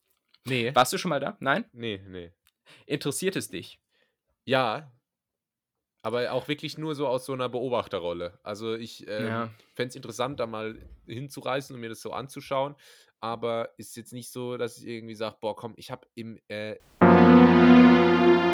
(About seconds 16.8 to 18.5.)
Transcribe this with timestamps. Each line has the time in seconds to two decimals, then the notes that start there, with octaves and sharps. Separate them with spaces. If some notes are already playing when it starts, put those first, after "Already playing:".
17.01 F#2 F3 A#3 B3
17.46 F4
17.92 F4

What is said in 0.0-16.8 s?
Nee. Warst du schon mal da? Nein? Nee, nee. Interessiert es dich? Ja, aber auch wirklich nur so aus so einer Beobachterrolle. Also ich ähm, Ja. fände es interessant, da mal hinzureisen und mir das so anzuschauen. Aber ist jetzt nicht so, dass ich irgendwie sage, boah, komm, ich habe im äh,